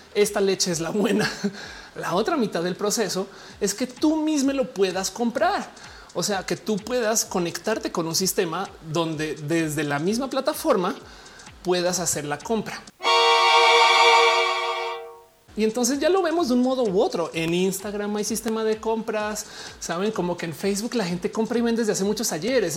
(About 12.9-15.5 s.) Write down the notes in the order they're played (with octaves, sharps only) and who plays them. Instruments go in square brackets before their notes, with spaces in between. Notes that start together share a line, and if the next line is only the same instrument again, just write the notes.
[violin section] F#4 A#4 E5 G5 C#6 D6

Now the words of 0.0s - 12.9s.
esta leche es la buena. La otra mitad del proceso es que tú mismo lo puedas comprar. O sea, que tú puedas conectarte con un sistema donde desde la misma plataforma puedas hacer la compra.